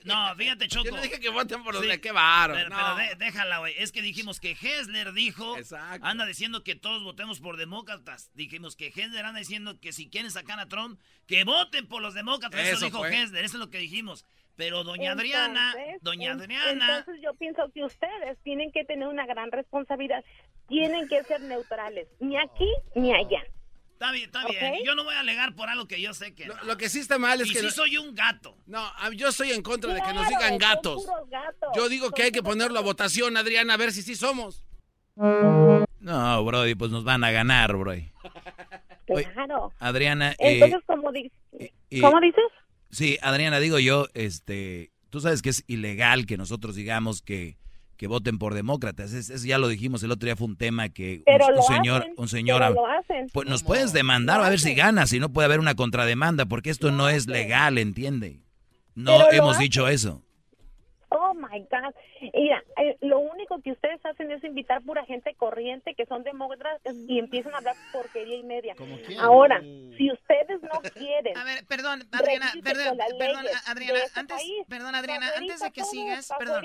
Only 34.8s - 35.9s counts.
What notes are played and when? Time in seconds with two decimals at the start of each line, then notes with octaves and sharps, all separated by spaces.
35.20 G#3
35.44 D#3
35.66 G#3